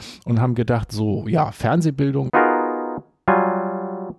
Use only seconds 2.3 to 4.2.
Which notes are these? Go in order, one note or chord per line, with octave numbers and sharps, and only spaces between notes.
B3 D#4 F4 F#4 G#4 A#4
F#3 G3 F4 G#5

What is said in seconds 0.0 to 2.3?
und haben gedacht, so, ja, Fernsehbildung